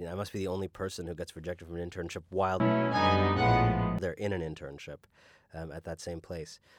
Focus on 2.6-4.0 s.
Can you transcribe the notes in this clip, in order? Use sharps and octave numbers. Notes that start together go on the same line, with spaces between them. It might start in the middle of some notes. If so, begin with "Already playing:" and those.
Already playing: B2 F#3 A3 C#4 E4
F#2 D3 G3 B3 D#4 G#5
A#1 A2 F3 G#3 B3 F#5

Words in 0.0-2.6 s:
you know, I must be the only person who gets rejected from an internship while